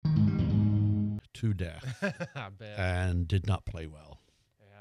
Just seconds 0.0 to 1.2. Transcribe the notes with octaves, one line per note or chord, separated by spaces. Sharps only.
D#3
G#2
G3
E2
G#2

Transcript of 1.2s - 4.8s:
to death and did not play well.